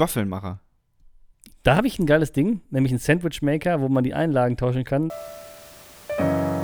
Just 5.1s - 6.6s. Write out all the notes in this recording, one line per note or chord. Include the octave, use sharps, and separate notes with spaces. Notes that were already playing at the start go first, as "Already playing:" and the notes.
Already playing: D5 E5
D5
F#2 C#3 E3 C#5 D#5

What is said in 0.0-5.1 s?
Waffelmacher. Da habe ich ein geiles Ding, nämlich einen Sandwich-Maker, wo man die Einlagen tauschen kann.